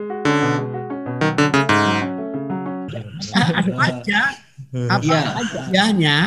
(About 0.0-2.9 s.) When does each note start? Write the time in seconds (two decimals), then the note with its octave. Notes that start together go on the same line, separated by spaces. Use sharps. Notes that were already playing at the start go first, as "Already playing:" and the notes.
Already playing: G#3
0.10 F#4
0.25 D3 C#4
0.42 B2
0.58 G#3
0.74 F#4
0.90 C#4
1.06 B2
1.21 D#3 F#3
1.38 D3 C#4
1.54 C#3 A3
1.69 G#2 C#3
1.85 F#3
2.02 C#4
2.18 A3
2.34 C#3
2.50 F#3
2.66 C#4